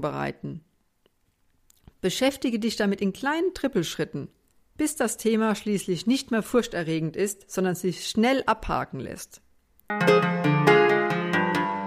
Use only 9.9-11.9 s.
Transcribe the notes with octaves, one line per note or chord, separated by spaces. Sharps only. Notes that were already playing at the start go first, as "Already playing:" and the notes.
Already playing: G#3
F3
G#4 C5
F3
D3
G#3 F4 G#4
G#3
F3
G2
G2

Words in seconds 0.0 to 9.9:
bereiten. Beschäftige dich damit in kleinen Trippelschritten, bis das Thema schließlich nicht mehr furchterregend ist, sondern sich schnell abhaken lässt.